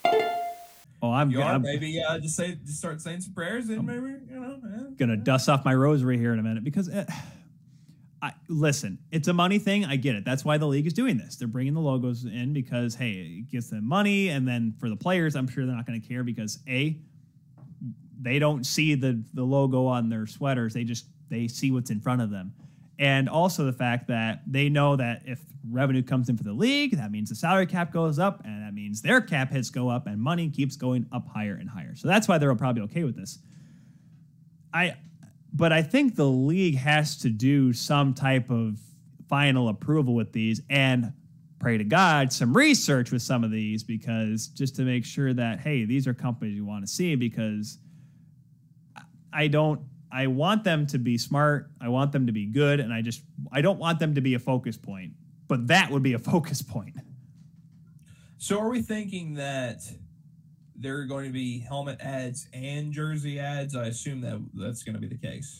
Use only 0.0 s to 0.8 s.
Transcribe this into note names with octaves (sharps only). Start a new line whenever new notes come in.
F5
A4
F5